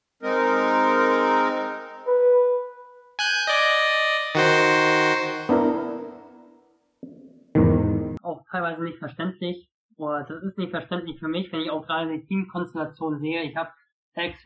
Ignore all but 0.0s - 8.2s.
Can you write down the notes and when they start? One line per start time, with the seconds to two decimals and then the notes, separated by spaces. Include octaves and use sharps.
0.23 G#3 C4 D#4 A#4
2.07 B4
3.19 G#5 F#6 G6
3.47 D5 D#5
4.35 D#3 F#4 C5
5.49 B3 D4 E4 A#4
7.55 E2 G#2 D#3